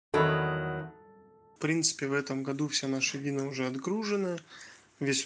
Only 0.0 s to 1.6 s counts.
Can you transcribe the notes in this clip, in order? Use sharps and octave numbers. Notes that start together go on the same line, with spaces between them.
E2 D#3 F#3 A4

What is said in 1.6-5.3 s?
принципе, в этом году все наши вина уже отгружены. Весь